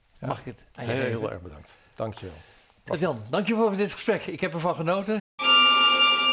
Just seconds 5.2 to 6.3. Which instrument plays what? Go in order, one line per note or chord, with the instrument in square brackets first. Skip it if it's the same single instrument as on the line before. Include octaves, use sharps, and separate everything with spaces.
[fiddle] D6 F6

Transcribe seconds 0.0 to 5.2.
Mag ik het aan je heel, heel erg bedankt. Dank je wel. Jan, dankjewel voor dit gesprek. Ik heb ervan genoten.